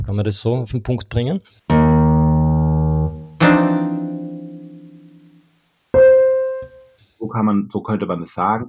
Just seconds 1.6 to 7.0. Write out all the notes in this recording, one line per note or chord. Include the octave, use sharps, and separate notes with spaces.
D#2
E3 F3 C4 D4 D#4
C5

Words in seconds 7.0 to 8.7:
So kann man, so könnte man das sagen.